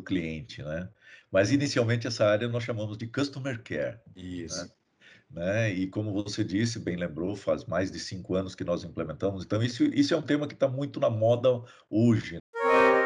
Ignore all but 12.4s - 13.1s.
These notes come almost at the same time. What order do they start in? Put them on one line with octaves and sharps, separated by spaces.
A#4 C#5 C4 D#5 G4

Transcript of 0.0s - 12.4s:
cliente, né? Mas inicialmente essa área nós chamamos de customer care. Isso. Né? Né? E como você disse, bem lembrou, faz mais de cinco anos que nós implementamos. Então isso, isso é um tema que está muito na moda hoje,